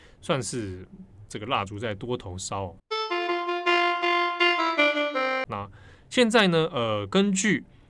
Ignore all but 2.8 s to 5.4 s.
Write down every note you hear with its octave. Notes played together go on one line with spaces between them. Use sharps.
A4
F4
F4
F4
F4
F4
F4
E4
D4
D4
C4